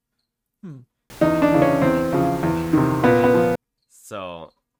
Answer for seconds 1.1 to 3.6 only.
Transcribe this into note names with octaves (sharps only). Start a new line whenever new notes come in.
E2 D#4
D4
C#3 E3
C#4
E2 C4
C#3 F3
E2
C3 D#3
A#2 B3
B3
F3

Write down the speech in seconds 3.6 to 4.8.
So,